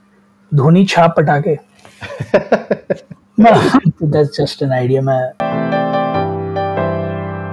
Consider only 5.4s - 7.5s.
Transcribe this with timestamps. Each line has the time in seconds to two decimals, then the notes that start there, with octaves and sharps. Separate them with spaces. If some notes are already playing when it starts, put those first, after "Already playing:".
Already playing: C3 E3 A3 C5 D5 E5 G5
5.52 C3 E3 A3
5.72 D5 G5
5.93 D5 G5
6.14 G2 E3 G3 D5 G5
6.56 D5 G5
6.76 G2 E3 G3 C5 E5